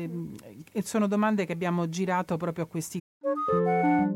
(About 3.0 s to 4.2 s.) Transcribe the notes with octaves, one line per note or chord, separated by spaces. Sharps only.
D4 C#5
D#6
F3 A4 C5
F#5
D4
G3